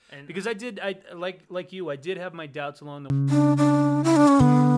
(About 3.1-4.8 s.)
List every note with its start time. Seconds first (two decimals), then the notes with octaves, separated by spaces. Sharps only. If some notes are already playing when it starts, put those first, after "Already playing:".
Already playing: C#3
3.29 D4
3.57 D4
4.04 E4
4.16 D4
4.28 C#4
4.40 D3 B3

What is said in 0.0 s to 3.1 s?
And Because I did I like like you, I did have my doubts along the